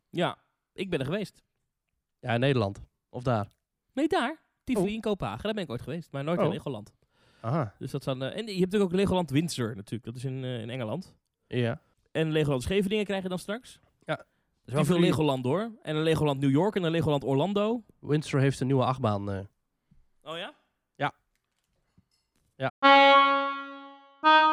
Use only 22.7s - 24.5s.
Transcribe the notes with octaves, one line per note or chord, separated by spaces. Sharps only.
C#4
D#4